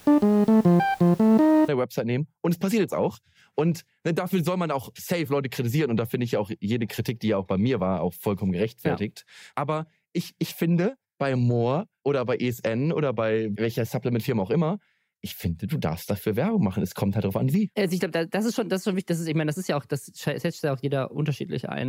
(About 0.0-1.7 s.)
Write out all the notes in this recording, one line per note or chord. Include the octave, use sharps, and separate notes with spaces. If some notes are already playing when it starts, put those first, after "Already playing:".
D4
G#3
A3
F3
G5
F3
A3
D#4